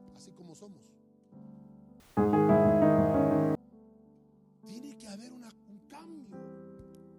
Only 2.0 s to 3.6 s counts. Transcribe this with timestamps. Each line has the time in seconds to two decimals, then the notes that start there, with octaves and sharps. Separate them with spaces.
2.17 G#2 G#4
2.33 D#3 G#4
2.49 G#2 E4
2.65 G#2
2.82 D#3 D#4
2.98 G#2
3.14 D#3 C#4
3.31 D#3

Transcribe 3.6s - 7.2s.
Tiene que haber un cambio.